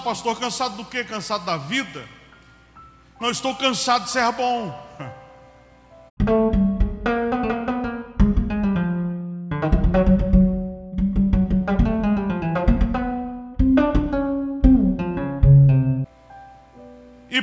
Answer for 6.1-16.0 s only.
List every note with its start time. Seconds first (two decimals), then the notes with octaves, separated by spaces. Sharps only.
6.20 G#3
6.27 A3
6.53 G3
6.80 G#3
7.06 A#3
7.32 B3
7.43 A3
7.49 A#3
7.68 B3
7.84 A#3
8.20 G#3
8.37 A#3
8.50 G#3
8.63 G3
8.76 F3
9.51 D3
9.62 D#3
9.72 E3
9.84 F3
9.94 F#3
10.06 F#3
10.19 F#3
10.33 F#3
10.98 G3
11.16 G3
11.33 F#3
11.50 F#3
11.67 G3
11.79 A#3
11.85 A3
12.03 G#3
12.17 G3
12.29 F3
12.42 E3
12.55 F3
12.68 A#3
12.81 A#3
12.94 B3
13.59 C4
13.77 D4
13.95 D4
14.12 C#4
14.64 C4
14.82 F#3
14.99 F3
15.17 C#3
15.43 C#3
15.69 C3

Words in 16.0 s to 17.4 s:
E